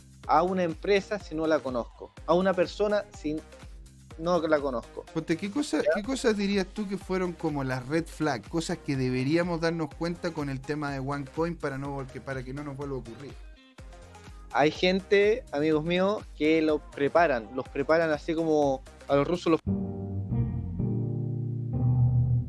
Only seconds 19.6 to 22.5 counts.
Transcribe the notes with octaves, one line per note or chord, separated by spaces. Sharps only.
G2 F#3 G3 A#3
B1 A2 G3 A#3
F1
A#2 D3 G3
D#1 B2 A#3 C4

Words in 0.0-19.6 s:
a una empresa si no la conozco, a una persona si no la conozco. ¿qué, cosa, ¿qué cosas dirías tú que fueron como las red flag, cosas que deberíamos darnos cuenta con el tema de OneCoin para, no, para que no nos vuelva a ocurrir? Hay gente, amigos míos, que lo preparan, los preparan así como a los rusos los